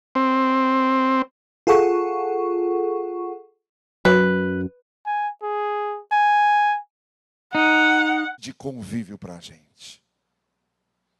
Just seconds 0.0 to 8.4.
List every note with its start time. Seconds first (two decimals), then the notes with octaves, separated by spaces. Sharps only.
0.15 C4
1.67 F4 G#4 A4 F#5 C#6
4.05 F#2 B4
5.06 G#5
5.42 G#4
6.12 G#5
7.55 D#4 F#5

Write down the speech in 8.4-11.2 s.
de convívio para a gente.